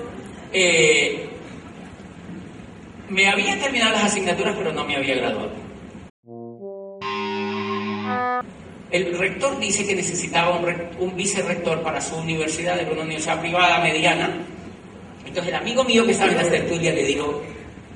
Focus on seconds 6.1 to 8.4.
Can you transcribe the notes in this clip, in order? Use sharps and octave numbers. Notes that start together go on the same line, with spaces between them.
A#2
G3
G#2 G4
B3